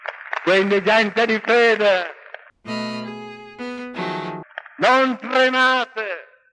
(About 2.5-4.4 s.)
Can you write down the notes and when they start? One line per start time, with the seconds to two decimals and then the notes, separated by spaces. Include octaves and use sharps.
2.64 B2 A3 D#5 B5 F6
3.04 G#4
3.58 B3
3.94 D#3 F3 F#3 G#3 A3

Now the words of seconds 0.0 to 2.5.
Quindi gente di fede,